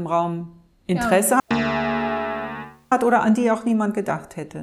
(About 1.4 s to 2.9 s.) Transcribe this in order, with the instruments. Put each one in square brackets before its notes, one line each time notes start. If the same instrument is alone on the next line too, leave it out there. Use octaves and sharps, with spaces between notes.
[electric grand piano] D2 [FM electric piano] A#3 [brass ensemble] G#4 E5